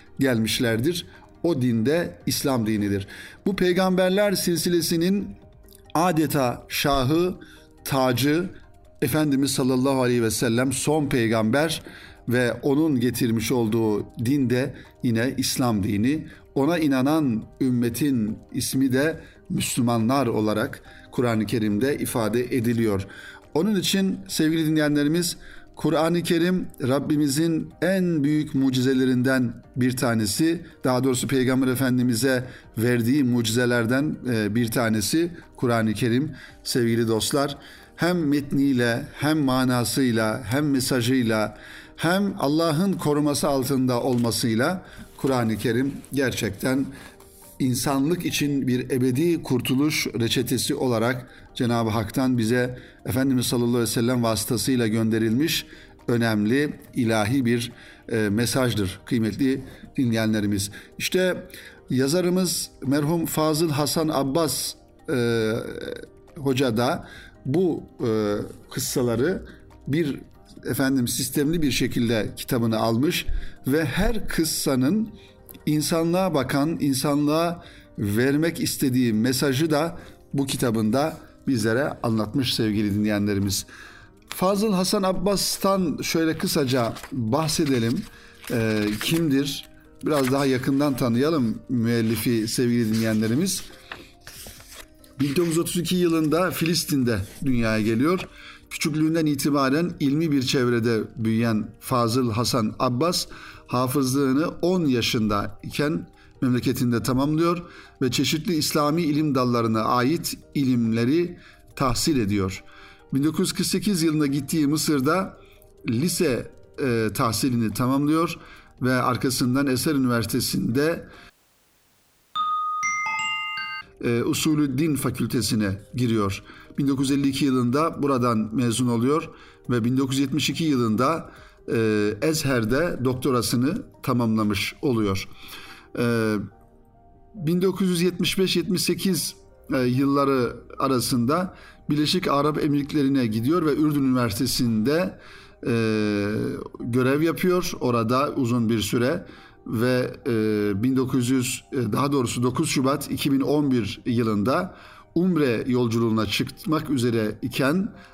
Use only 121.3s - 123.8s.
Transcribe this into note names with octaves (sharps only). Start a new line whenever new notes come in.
D#6
C7
A5
F7
G6